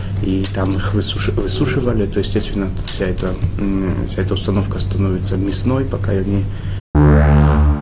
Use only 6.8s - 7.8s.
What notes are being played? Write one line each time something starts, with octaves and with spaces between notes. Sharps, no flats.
D2